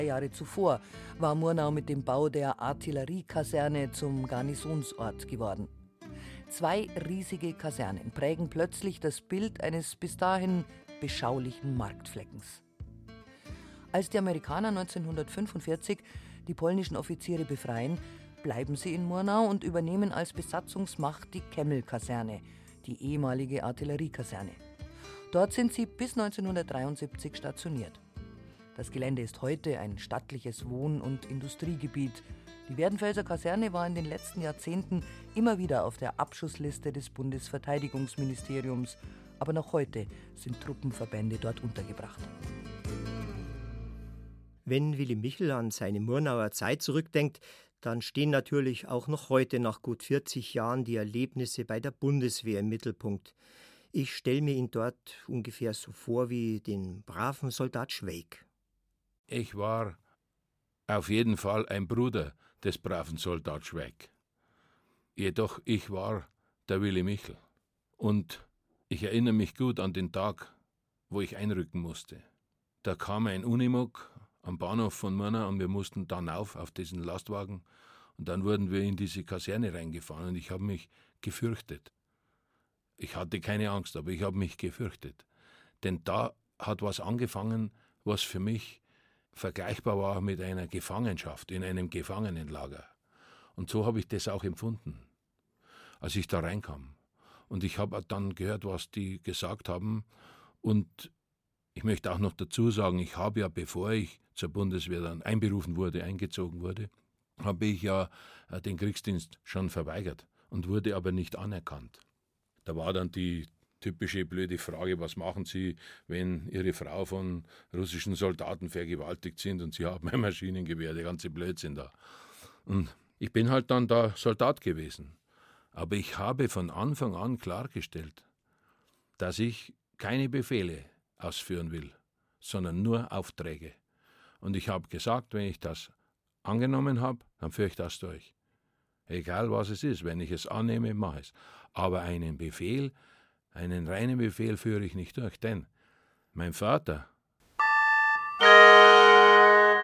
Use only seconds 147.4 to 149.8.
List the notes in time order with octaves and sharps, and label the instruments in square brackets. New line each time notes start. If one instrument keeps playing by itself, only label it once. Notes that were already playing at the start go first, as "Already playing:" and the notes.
[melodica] A5 [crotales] D6
[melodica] G#3 [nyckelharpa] A#4 D#5 [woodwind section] F#5 [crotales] G#6 A#6 G7